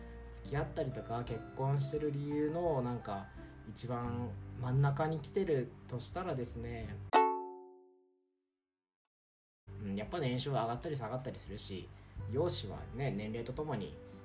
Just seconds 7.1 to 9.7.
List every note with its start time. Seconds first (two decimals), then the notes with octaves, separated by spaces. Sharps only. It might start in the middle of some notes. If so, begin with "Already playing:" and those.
7.13 C#4 F#4 A4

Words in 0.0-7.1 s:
付き合ったりとか結婚してる理由のなんか一番真ん中に来てるとしたらですね、